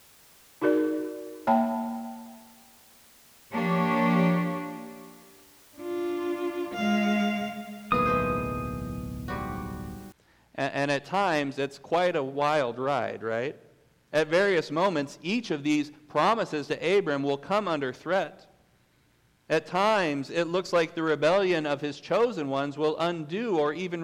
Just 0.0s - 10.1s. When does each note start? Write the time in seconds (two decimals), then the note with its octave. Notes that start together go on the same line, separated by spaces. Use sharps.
0.62 D#4 F#4 G#4 A#4 D5
1.47 A#3 C#5 E5 G5 A5 B5
3.52 F3 A#3 D4 G4 C#5
5.77 D4 F4
6.74 G#3 F5
7.92 D1 B1 E3 A#3 G#4 D#6
8.06 G#3 A3 C5
9.28 G#2 G3 F#4